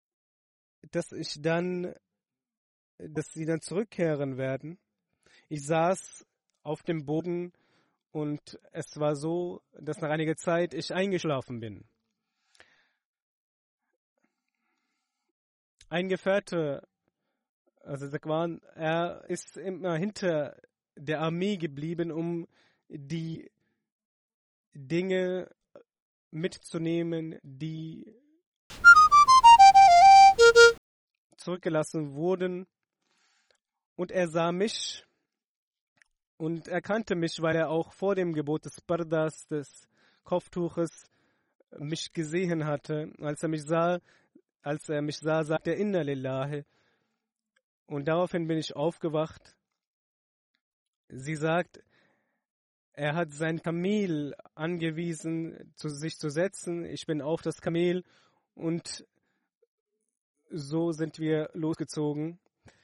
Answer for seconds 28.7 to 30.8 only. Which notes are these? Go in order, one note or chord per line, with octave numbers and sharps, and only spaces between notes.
F6
D#6
D6
C6
A#5
G5
G5
F5
G5
A#4
A#4